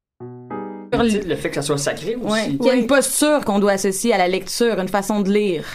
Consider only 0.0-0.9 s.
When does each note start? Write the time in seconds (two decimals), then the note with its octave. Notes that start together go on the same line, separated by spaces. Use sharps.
0.20 B2
0.50 G3 B3 D#4 G#4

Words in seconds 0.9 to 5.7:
sacralité, le fait que ça soit sacré aussi. Ouais. Il y a une posture qu'on doit associer à la lecture, une façon de lire.